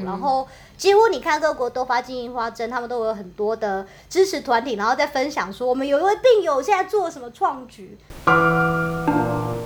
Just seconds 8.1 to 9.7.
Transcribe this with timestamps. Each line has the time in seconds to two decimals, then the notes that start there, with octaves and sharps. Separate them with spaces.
8.27 E3 F#5 D6 F6
9.08 A#2 D4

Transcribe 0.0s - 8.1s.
然后几乎你看各国多发金银花针，他们都有很多的支持团体，然后再分享说我们有一位病友现在做了什么创举。